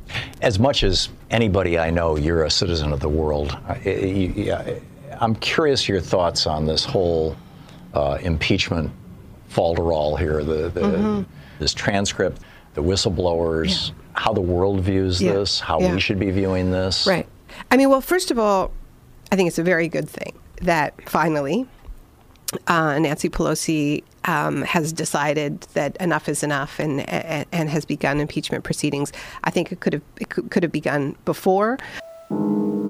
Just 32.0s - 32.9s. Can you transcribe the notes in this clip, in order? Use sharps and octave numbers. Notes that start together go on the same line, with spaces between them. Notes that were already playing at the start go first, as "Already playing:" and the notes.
Already playing: E5
G1 G2 D#3 G#3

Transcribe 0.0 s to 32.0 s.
As much as anybody I know, you're a citizen of the world. I- I- you- I'm curious your thoughts on this whole uh, impeachment falderall here, the, the, Mm-hmm. this transcript, the whistleblowers, how the world views Yeah. this, how Yeah. we should be viewing this. Right. I mean, well, first of all, I think it's a very good thing that finally uh, Nancy Pelosi um, has decided that enough is enough and, and and has begun impeachment proceedings. I think it could have it could, could have begun before.